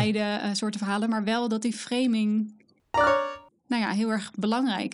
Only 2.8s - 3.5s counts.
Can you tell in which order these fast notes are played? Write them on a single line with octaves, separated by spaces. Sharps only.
A#5 D5 F#6 F6 C#5